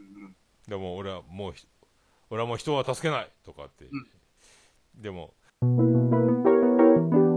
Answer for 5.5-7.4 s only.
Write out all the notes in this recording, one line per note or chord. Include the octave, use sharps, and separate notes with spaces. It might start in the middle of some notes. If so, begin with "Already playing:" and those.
B2
A#3 E4 B4
B2
A#3 E4 B4
B3
E4 G4 A#4 C#5
B3
E4 G4 A#4 C#5
E3
B3 D4 G4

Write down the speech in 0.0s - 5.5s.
でも俺はもうひ、俺はもう人は助けないとかって、でも